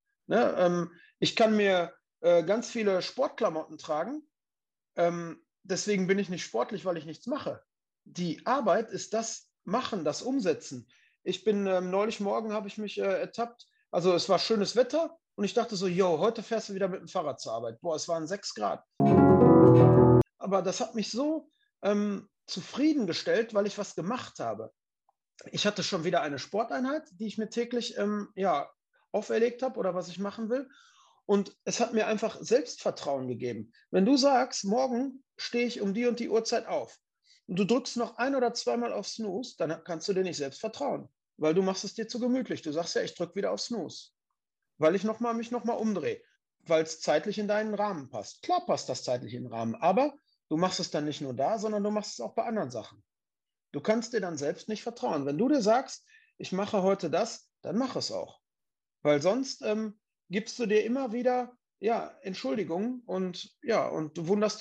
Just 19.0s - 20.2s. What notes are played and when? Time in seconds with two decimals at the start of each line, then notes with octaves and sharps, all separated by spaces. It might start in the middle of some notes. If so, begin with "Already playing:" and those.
Already playing: C#2 C#3
19.11 F#2
19.17 C#4
19.29 F#2
19.41 E3 B3
19.62 B2
19.80 E2
19.97 B2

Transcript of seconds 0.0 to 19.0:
Ne? Ähm, ich kann mir äh, ganz viele Sportklamotten tragen. Ähm, deswegen bin ich nicht sportlich, weil ich nichts mache. Die Arbeit ist das Machen, das Umsetzen. Ich bin ähm, neulich morgen habe ich mich äh, ertappt. Also es war schönes Wetter und ich dachte so, yo, heute fährst du wieder mit dem Fahrrad zur Arbeit. Boah, es waren sechs Grad.